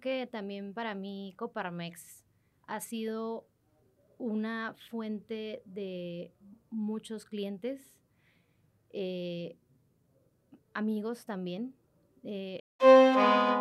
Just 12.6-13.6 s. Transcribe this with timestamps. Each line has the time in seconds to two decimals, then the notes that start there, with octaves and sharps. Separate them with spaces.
12.81 C4 C5
13.16 G#3 B3